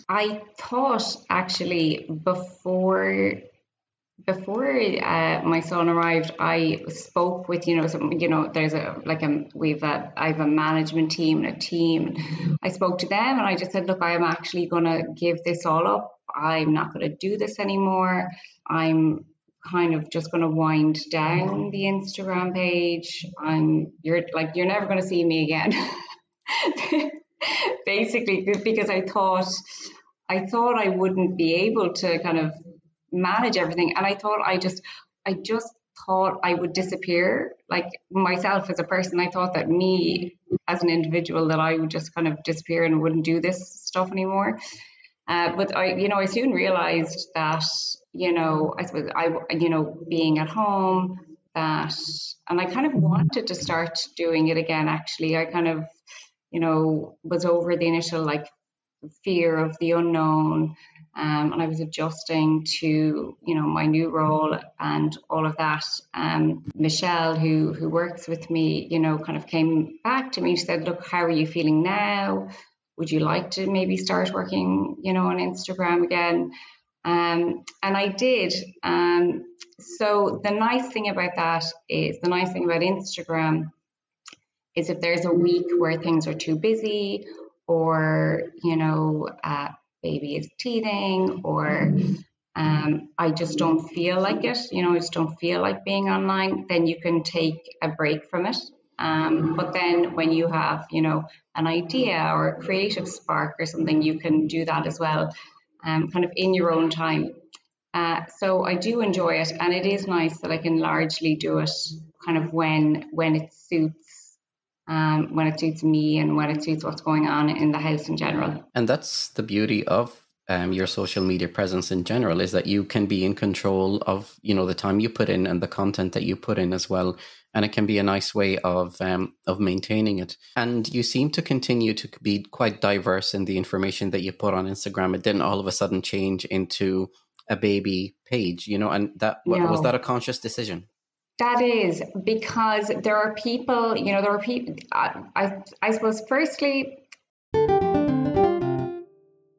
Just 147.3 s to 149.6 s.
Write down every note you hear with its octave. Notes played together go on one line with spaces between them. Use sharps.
D3 A4
G4
F3 A3 G4
D4
D3 C4
D4
G3 G4
F4
C3 F4
F4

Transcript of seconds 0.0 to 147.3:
I thought actually before before uh, my son arrived, I spoke with you know some you know there's a like a we've a I have a management team and a team. I spoke to them and I just said, look, I am actually going to give this all up. I'm not going to do this anymore. I'm kind of just going to wind down the Instagram page. I'm you're like you're never going to see me again. basically because I thought I thought I wouldn't be able to kind of manage everything, and I thought I just I just thought I would disappear, like myself as a person. I thought that me as an individual that I would just kind of disappear and wouldn't do this stuff anymore. Uh, but I, you know, I soon realized that, you know, I suppose I, you know, being at home, that, and I kind of wanted to start doing it again. Actually, I kind of, you know, was over the initial like fear of the unknown um, and I was adjusting to you know my new role and all of that. Um, Michelle, who who works with me, you know, kind of came back to me. She said, "Look, how are you feeling now? Would you like to maybe start working, you know, on Instagram again?" Um, and I did. Um, so the nice thing about that is the nice thing about Instagram is if there's a week where things are too busy or you know uh, baby is teething or um, I just don't feel like it, you know, I just don't feel like being online, then you can take a break from it. Um, but then when you have, you know, an idea or a creative spark or something, you can do that as well, um, kind of in your own time. Uh, so I do enjoy it, and it is nice that I can largely do it kind of when when it suits um, when it suits me and when it suits what's going on in the house in general. And that's the beauty of um, your social media presence in general is that you can be in control of you know the time you put in and the content that you put in as well and it can be a nice way of um, of maintaining it and you seem to continue to be quite diverse in the information that you put on instagram it didn't all of a sudden change into a baby page you know and that no. was that a conscious decision that is because there are people, you know, there are people. I, I, I suppose, firstly,